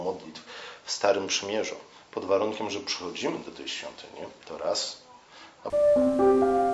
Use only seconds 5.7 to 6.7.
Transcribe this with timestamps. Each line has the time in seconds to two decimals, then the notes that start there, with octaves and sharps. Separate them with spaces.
5.72 D5
5.96 C4
6.19 G4
6.42 F5